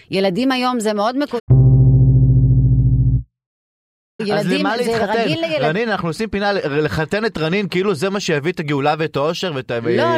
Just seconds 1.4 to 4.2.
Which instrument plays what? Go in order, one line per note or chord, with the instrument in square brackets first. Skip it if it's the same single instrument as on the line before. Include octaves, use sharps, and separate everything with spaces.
[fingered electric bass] A#1 C3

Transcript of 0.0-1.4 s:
ילדים היום זה מאוד מקו...